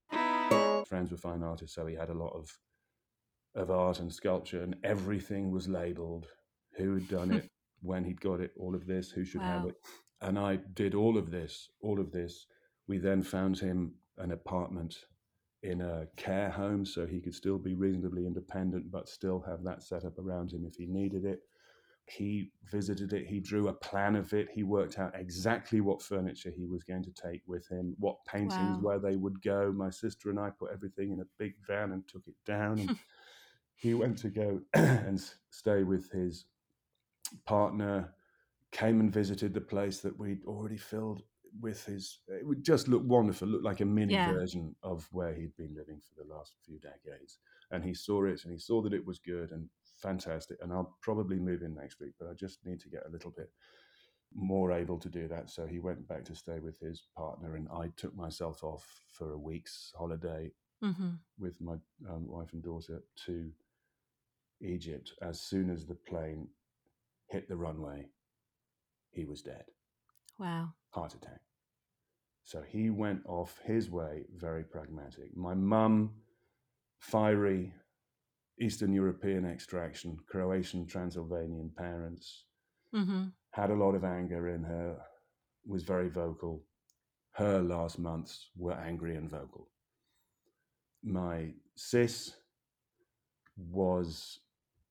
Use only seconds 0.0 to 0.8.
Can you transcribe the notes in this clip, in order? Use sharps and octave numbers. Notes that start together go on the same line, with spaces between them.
B3 D#4 E4 B5
G#3 C#5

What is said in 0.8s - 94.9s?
friends were fine artists, so he had a lot of of art and sculpture, and everything was labeled. Who had done it, when he'd got it, all of this, who should wow. have it. And I did all of this, all of this. We then found him an apartment in a care home so he could still be reasonably independent, but still have that set up around him if he needed it. He visited it, he drew a plan of it, he worked out exactly what furniture he was going to take with him, what paintings, wow. where they would go. My sister and I put everything in a big van and took it down. And he went to go and stay with his partner, came and visited the place that we'd already filled with his. It would just look wonderful, look like a mini yeah. version of where he'd been living for the last few decades. And he saw it and he saw that it was good and fantastic. And I'll probably move in next week, but I just need to get a little bit more able to do that. So he went back to stay with his partner, and I took myself off for a week's holiday mm-hmm. with my um, wife and daughter to Egypt. As soon as the plane hit the runway, he was dead. Wow. Heart attack. So he went off his way, very pragmatic. My mum, fiery Eastern European extraction, Croatian, Transylvanian parents, mm-hmm. had a lot of anger in her, was very vocal. Her last months were angry and vocal. My sis was